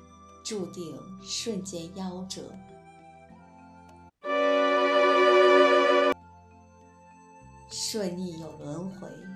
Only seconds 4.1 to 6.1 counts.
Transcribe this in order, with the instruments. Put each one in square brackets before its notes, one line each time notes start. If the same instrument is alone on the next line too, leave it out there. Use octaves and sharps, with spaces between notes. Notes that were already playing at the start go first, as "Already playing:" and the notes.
[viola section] C#4 F#4 B4 D5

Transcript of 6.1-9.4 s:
顺逆有轮回，